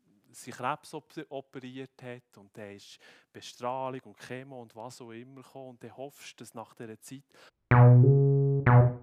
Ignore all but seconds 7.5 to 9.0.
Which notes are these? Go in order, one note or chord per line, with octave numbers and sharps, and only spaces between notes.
B2
C#3
B2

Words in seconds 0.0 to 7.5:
sich Krebs operiert hat und der ist Bestrahlung und Chemo und was auch immer gekommen und dann hoffst, dass nach dieser Zeit